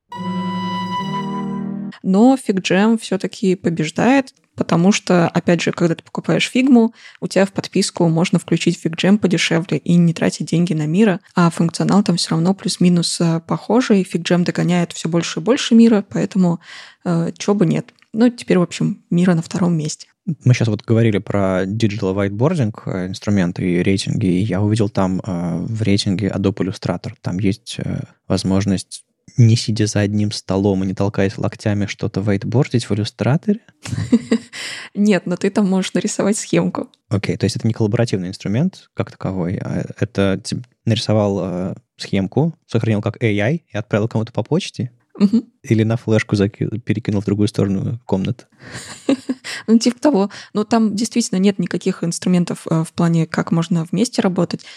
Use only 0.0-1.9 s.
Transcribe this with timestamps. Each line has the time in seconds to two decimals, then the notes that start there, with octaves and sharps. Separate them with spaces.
0.12 A2 F3 F#3 B5
0.98 D#3 G3 A#3